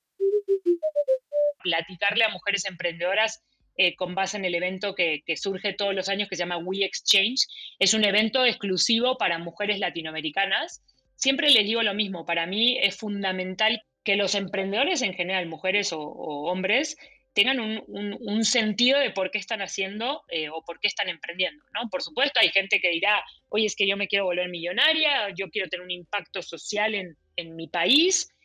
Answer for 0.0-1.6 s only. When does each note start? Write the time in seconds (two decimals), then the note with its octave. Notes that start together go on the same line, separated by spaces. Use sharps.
0.20 G4
0.31 G#4
0.48 G4
0.66 F4
0.83 D#5
0.95 D5
1.08 C5
1.33 D5